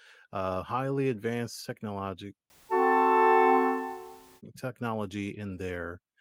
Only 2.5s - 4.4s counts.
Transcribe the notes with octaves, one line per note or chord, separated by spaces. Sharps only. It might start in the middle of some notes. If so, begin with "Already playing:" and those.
C4 F#4 A4 A5